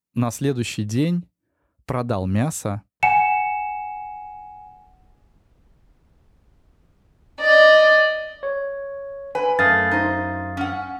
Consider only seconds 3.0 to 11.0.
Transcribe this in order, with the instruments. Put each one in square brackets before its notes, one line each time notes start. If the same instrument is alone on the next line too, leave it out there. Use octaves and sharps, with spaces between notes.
[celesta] F#5 G#5 C#7 E7
[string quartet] D5 D#5
[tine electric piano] C#5
[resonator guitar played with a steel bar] B4 [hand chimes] G#5
[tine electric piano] F#2 F5 D#6 [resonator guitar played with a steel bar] A3 [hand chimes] A6
[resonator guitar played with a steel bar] D#4 C5
C#4 F#5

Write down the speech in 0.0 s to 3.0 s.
на следующий день продал мясо,